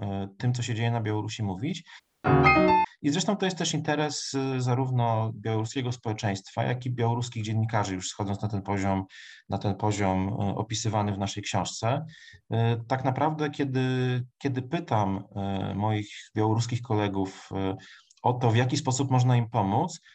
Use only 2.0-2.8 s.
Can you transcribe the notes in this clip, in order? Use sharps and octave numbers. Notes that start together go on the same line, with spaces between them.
D#2 C#3 F#4
G5 D#6 C7 D#7
F#3 D#4
A5